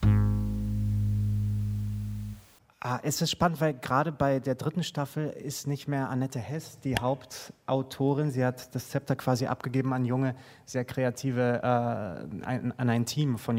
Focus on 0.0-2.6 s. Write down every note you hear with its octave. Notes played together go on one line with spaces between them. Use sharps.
G#1 G#2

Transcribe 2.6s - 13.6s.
Ah, es ist spannend, weil gerade bei der dritten Staffel ist nicht mehr Annette Hess die Hauptautorin. Sie hat das Zepter quasi abgegeben an junge, sehr kreative, äh, an ein Team von